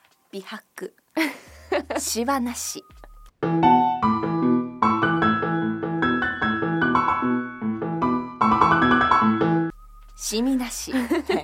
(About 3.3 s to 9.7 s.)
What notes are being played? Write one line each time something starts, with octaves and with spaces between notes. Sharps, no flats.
E3
B2 F#5 A5
A2 B5 D6
E3
B2
A2 C#6 E6
E3 D6 F#6
A2 E6 G#6
E3
A2
E3
B2 E6 G#6
F#6 A6
A2 E6 G#6
E3
B2 D6 F#6
C#6 E6
C#6 E6
B2
A2
E3
B2 B5 D6
A2 C#6 E6
B5 D6
E3 C#6 E6
D6 F#6
B2 E6 G#6
D6 F#6
E6 G#6
C#6 E6
A2
E3